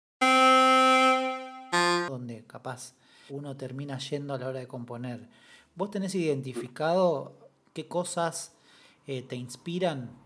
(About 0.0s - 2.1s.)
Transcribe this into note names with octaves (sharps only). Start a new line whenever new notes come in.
C4
F3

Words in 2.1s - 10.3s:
Donde capaz uno termina yendo a la hora de componer. ¿Vos tenés identificado qué cosas eh, te inspiran?